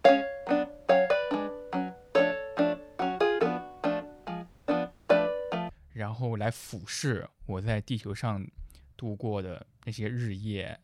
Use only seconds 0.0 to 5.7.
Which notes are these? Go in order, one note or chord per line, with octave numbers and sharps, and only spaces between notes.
G#3 C#4 C#5 F5
F#3 B3 D4
F#3 C#4 C#5 F5
B4 D5
G#3 D4
F#3 C#4
F3 A3 D4 A4 C#5
F3 A3 D4
F#3 C#4 F#4
F4 G#4
F3 B3 D4 F#4 A4
F3 A3 D4
F3 G#3
F3 B3 D4
F3 A3 D4 B4 D5
F3 A3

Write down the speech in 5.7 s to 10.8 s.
然后来俯视我在地球上度过的那些日夜。